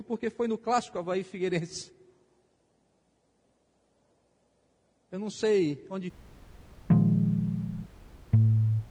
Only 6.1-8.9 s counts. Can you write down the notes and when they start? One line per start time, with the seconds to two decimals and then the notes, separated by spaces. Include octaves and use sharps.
6.90 A#2 D#3 F3 G#3
8.33 A2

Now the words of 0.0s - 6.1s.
porque foi no clássico Havaí Figueirense. Eu não sei onde